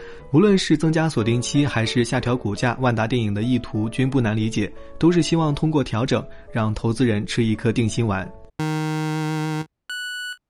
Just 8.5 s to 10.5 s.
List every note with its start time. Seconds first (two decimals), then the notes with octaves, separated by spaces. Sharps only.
8.59 D#3
9.90 F#6